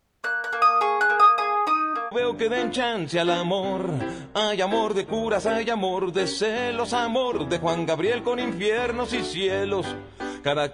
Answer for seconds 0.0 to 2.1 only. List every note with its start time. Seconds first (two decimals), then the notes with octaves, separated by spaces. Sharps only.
0.24 A#3 F#6
0.44 F#6
0.53 A#3
0.62 D#6
0.81 G#4 C#6
1.01 F#6
1.10 A#3
1.20 D#6
1.38 G#4 D#6
1.67 D#4 D#6
1.95 A#3